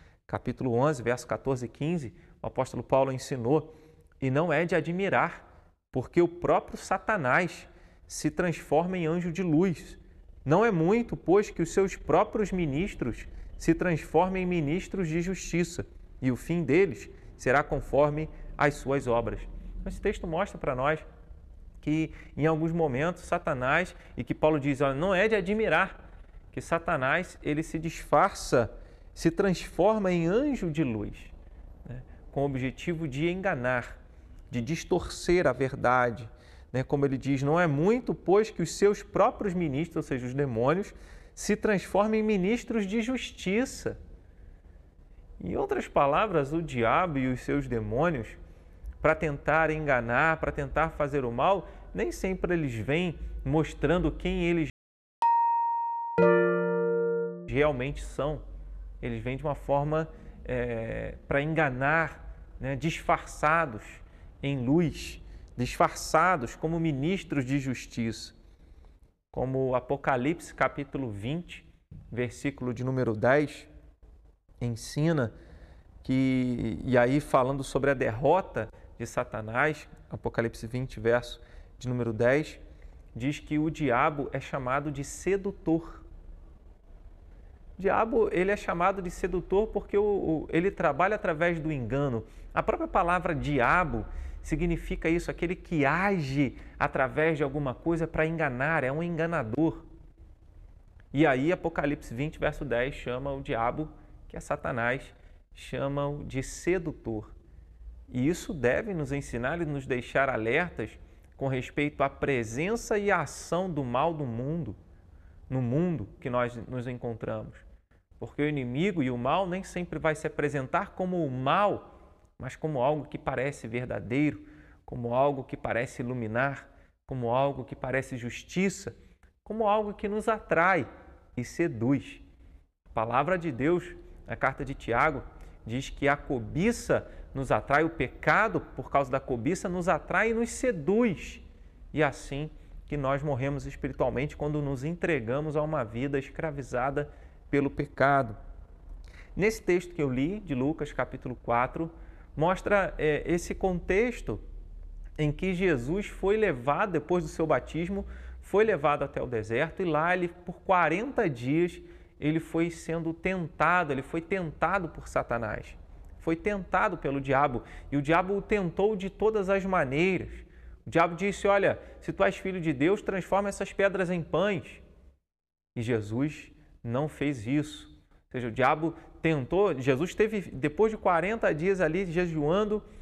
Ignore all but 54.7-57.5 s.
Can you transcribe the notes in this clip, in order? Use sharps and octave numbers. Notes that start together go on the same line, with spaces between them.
A#5
F3 A#4 D5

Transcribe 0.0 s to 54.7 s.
capítulo 11, verso 14 e 15, o apóstolo Paulo ensinou: E não é de admirar, porque o próprio Satanás se transforma em anjo de luz. Não é muito, pois, que os seus próprios ministros se transformem em ministros de justiça, e o fim deles será conforme as suas obras. Esse texto mostra para nós que em alguns momentos Satanás, e que Paulo diz, olha, não é de admirar, que Satanás ele se disfarça, se transforma em anjo de luz, né? com o objetivo de enganar, de distorcer a verdade. Né? Como ele diz, não é muito, pois que os seus próprios ministros, ou seja, os demônios, se transformem em ministros de justiça. Em outras palavras, o diabo e os seus demônios, para tentar enganar, para tentar fazer o mal, nem sempre eles vêm mostrando quem eles